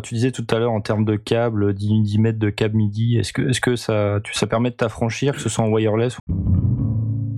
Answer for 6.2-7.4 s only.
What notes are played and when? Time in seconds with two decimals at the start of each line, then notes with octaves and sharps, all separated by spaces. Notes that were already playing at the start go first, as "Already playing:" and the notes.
6.29 E2 G2
6.46 F#2 A2
6.57 C#3
6.62 G2 B2
6.78 A2 C#3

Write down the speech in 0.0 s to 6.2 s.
Tu disais tout à l'heure en termes de câbles, 10, 10 mètres de câble MIDI. Est-ce que, ça, permet de t'affranchir, que ce soit en wireless